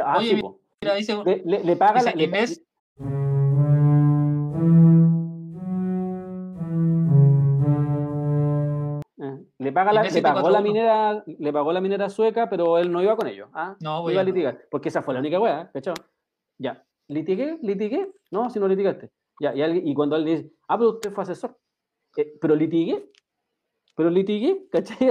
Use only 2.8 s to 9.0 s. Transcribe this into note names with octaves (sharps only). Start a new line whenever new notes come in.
C#3
D3
E3
F#3
E3
C#3
D3
D3